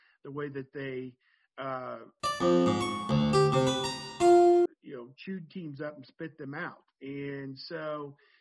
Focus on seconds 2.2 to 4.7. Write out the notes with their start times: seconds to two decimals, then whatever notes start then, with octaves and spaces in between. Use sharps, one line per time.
2.24 D5
2.41 F2
2.66 G#2
2.81 C#6
3.09 D2
3.33 G4
3.52 C3
3.67 B4
3.84 A#5
4.20 F4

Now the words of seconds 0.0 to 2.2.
the way that they, uh,